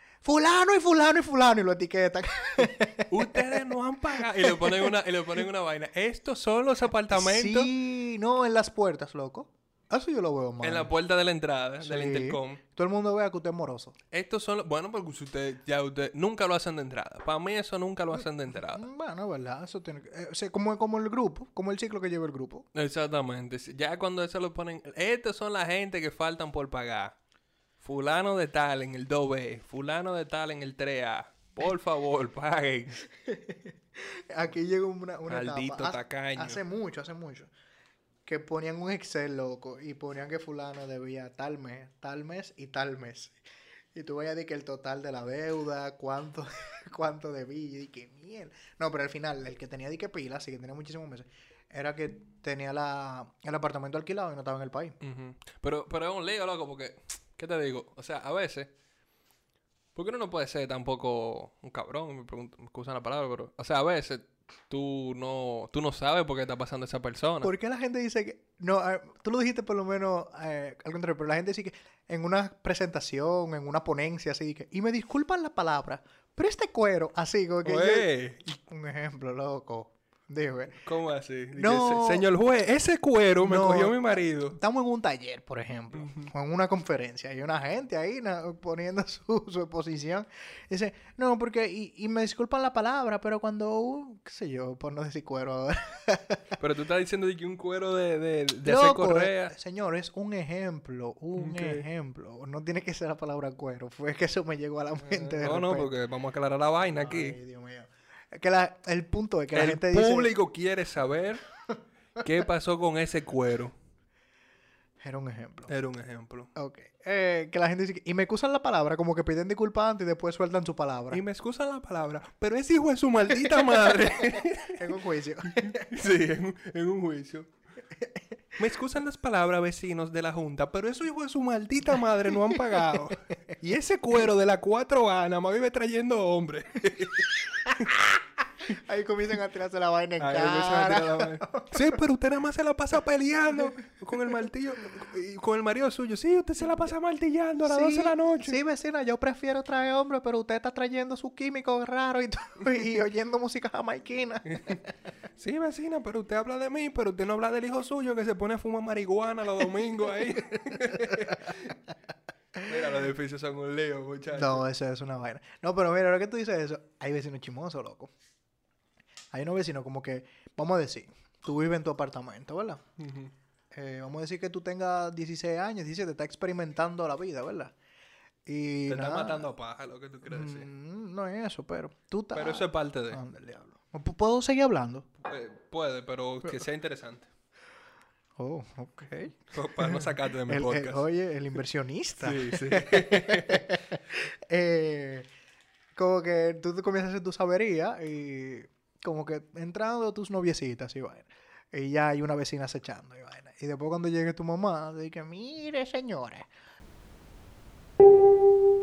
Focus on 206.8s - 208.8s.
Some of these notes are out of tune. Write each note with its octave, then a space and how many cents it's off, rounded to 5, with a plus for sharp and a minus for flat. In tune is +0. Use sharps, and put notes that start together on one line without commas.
G4 +15